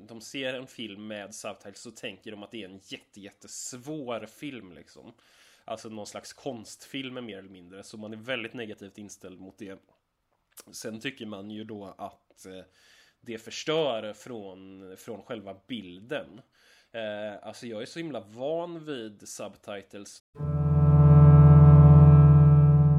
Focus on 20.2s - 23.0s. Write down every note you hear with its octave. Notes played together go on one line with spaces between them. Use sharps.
E2 D3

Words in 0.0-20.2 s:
de ser en film med subtitles så tänker de att det är en jätte, jättesvår film liksom. Alltså någon slags konstfilm mer eller mindre så man är väldigt negativt inställd mot det. Sen tycker man ju då att eh, det förstör från, från själva bilden. Eh, alltså jag är så himla van vid subtitles.